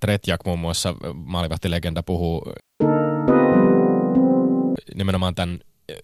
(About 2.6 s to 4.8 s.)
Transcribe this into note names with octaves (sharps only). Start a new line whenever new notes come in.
D3 A#3 D#4 A4 A#4
B3 C4 F4 G4 B4 D#5
F3 G3 B3
C4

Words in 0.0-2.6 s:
Tretjak muun muassa, maalivahtilegenda, puhuu